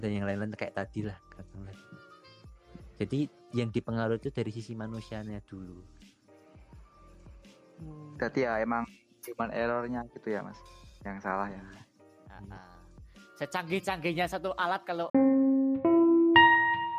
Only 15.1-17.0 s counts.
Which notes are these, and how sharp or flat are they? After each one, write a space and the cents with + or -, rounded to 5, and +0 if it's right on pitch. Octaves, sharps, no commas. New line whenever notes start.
C4 +45
E4 +25
A#5 +15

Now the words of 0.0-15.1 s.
dan yang lain-lain kayak tadi lah katakanlah. jadi yang dipengaruhi itu dari sisi manusianya dulu. Berarti ya emang cuman errornya gitu ya mas. Yang salah ya. Ah. Secanggih-canggihnya satu alat kalau